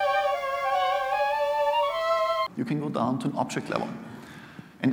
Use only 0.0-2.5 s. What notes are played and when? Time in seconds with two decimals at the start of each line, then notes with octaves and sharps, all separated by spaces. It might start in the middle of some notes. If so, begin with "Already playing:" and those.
Already playing: D5 G5
0.33 C#5 F5
0.52 F5
0.64 G5
0.73 F#5
0.92 G5
1.12 D5 G#5
1.32 A5
1.52 A5
1.65 A5
1.72 A#5
1.82 C#6
1.91 E5 C6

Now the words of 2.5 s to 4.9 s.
you can go down to an object level. And